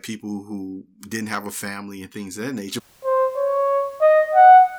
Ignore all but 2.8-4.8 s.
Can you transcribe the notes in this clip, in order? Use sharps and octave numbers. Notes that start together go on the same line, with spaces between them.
C5
C#5
D#5
F#5